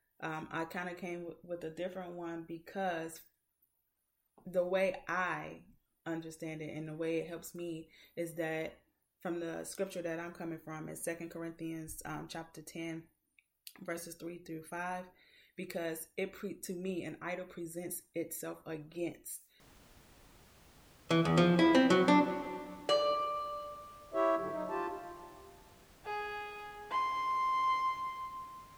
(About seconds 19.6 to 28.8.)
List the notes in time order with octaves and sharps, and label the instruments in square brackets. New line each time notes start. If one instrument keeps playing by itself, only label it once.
[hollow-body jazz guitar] E3
E2
F3
E4
C4
F#3
D4
[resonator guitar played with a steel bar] D5
[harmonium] E4 G4 C#5 E5
G#2 D3 F#3
D#4
F4 G4 A5
[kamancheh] G#4
C6